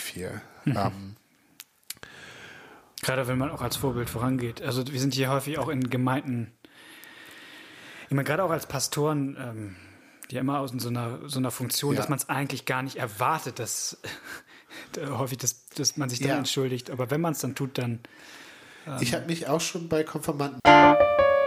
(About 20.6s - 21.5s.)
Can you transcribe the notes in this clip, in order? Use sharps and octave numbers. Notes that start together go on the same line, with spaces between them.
D3 G#3 D4 F4 F5
D5
D5
C#5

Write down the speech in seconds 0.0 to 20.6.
viel. Ähm, Gerade wenn man auch als Vorbild vorangeht. Also wir sind hier häufig auch in Gemeinden, ich meine, gerade auch als Pastoren, ähm, die ja immer aus so einer, so einer Funktion, Ja. dass man es eigentlich gar nicht erwartet, dass häufig, dass, dass man sich dann Ja. entschuldigt. Aber wenn man es dann tut, dann Ich habe mich auch schon bei Konfirmanden